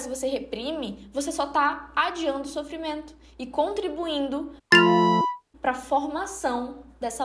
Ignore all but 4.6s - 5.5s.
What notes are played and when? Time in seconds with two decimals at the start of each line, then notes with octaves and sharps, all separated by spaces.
4.72 F3 A3 F4 B5 A6 F7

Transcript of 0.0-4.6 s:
se você reprime, você só está adiando o sofrimento e contribuindo